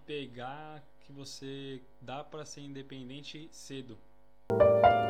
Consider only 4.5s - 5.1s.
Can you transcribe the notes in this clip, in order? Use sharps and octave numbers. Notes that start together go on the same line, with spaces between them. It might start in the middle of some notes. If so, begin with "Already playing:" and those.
Already playing: A2 G3 A#4
D5
F5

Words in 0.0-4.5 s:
pegar que você dá pra ser independente cedo.